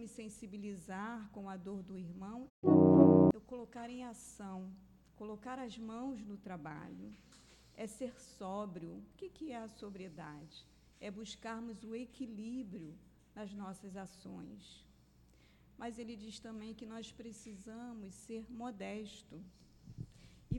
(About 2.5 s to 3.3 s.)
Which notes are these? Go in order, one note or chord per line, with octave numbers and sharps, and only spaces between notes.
F#2 D#3 D#4 F#4
C#4 E4